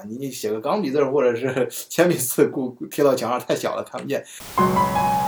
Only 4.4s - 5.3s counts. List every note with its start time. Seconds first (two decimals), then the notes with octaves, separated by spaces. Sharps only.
4.58 C#2 B2 F#3 C6
4.76 B5
4.95 G#5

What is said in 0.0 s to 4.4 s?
你你写个钢笔字或者是 铅笔字，固贴到墙上太小了看不见。